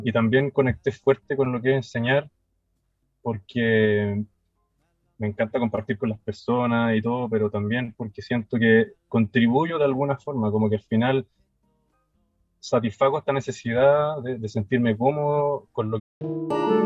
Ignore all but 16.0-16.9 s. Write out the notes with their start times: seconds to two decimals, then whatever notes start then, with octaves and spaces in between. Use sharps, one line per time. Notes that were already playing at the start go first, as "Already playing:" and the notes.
16.21 D#3 E4
16.50 D4 F4 G#4 A#5
16.67 F#3 G3 A3 A4